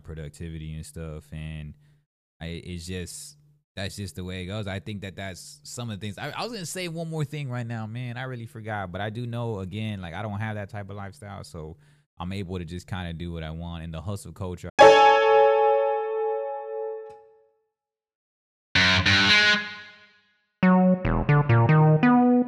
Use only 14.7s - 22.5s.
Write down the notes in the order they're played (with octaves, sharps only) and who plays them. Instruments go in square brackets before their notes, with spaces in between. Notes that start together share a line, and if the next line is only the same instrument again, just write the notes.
[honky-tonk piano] A4 C#5 G#5
[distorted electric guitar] F#2
G2
G#3
[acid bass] F#3
E1
D3
A#2
D#3
B3